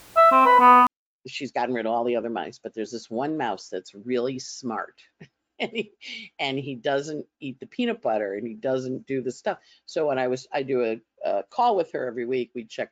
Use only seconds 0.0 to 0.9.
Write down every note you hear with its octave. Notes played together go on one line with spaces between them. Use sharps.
E5
C4
B4
B3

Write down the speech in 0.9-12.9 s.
She's gotten rid of all the other mice, but there's this one mouse that's really smart. and he and he doesn't eat the peanut butter and he doesn't do the stuff. So when I was I do a, a call with her every week, we check